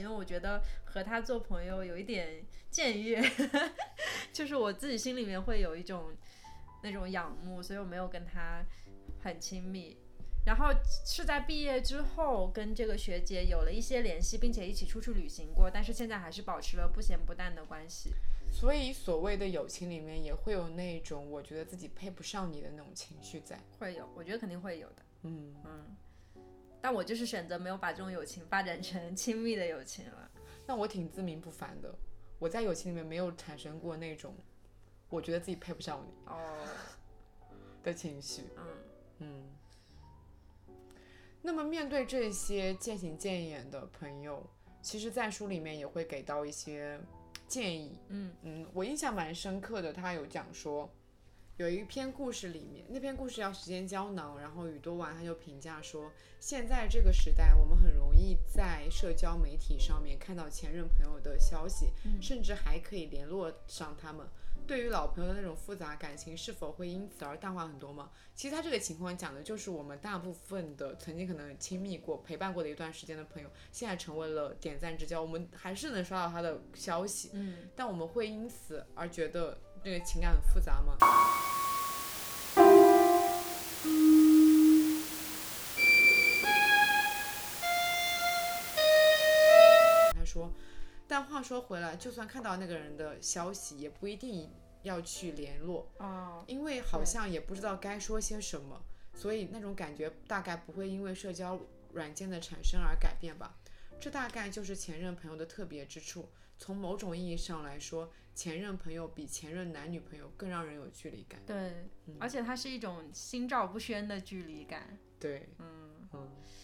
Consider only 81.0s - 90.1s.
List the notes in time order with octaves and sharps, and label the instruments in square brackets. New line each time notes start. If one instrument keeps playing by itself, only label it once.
[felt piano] C#6
E4 F4 G4
[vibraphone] D#4
[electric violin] D7
G#5
[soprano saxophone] F5
D#5
D#5
[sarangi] E5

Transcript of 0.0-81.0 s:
因为我觉得和他做朋友有一点僭越，就是我自己心里面会有一种那种仰慕，所以我没有跟他很亲密。然后是在毕业之后跟这个学姐有了一些联系，并且一起出去旅行过，但是现在还是保持了不咸不淡的关系。所以，所谓的友情里面也会有那种我觉得自己配不上你的那种情绪在，会有，我觉得肯定会有的。嗯嗯，但我就是选择没有把这种友情发展成亲密的友情了。那我挺自命不凡的，我在友情里面没有产生过那种我觉得自己配不上你哦的情绪。嗯嗯。那么面对这些渐行渐远的朋友，其实，在书里面也会给到一些。建议，嗯。嗯，我印象蛮深刻的，他有讲说，有一篇故事里面，那篇故事叫《时间胶囊》，然后宇多丸他就评价说，现在这个时代，我们很容易在社交媒体上面看到前任朋友的消息，甚至还可以联络上他们，对于老朋友的那种复杂感情是否会因此而淡化很多吗？其实他这个情况讲的就是我们大部分的曾经可能亲密过、陪伴过的一段时间的朋友，现在成为了点赞之交，我们还是能刷到他的消息，嗯，但我们会因此而觉得这个情感很复杂吗？